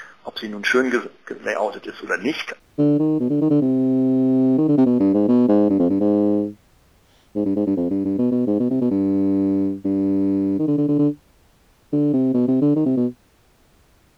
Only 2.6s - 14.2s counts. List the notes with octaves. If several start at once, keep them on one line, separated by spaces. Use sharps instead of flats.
D3
D#3
B2
D3
D#3
D3
C3
D#3
D3
C3
B2
G2
G#2
B2
G#2
G2
F2
G2
G#2
G#2
G2
G#2
G2
F2
G2
G2
B2
B2
G#2
B2
C3
B2
G2
G2
D#3
D3
D3
D3
D3
D3
C3
B2
C3
D3
D#3
C3
B2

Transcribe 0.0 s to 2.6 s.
ob sie nun schön gelayoutet ist oder nicht.